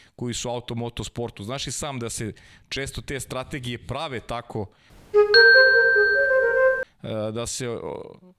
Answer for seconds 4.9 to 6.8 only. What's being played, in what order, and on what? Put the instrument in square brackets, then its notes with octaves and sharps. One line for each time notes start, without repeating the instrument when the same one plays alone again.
[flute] G#4
[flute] A#4 [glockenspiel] G6
[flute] C5
A#4
G#4
C#5
C5
A#4
C5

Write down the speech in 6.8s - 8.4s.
eh, da se eh,